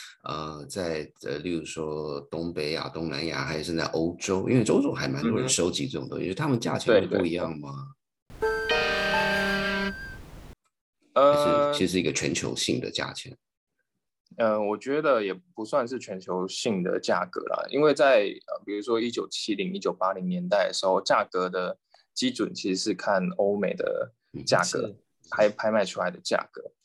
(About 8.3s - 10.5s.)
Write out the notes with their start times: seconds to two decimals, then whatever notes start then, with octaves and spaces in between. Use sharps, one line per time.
8.42 A4 G6
8.71 G3 A#4 D#5 F#5
9.14 A5